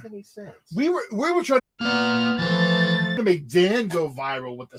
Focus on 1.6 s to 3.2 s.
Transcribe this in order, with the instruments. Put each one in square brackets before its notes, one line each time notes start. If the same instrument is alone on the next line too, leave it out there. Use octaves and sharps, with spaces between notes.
[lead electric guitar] A#3 D5 [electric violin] B3 F6
[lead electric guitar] E3 B4 [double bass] F3 A3 [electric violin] A6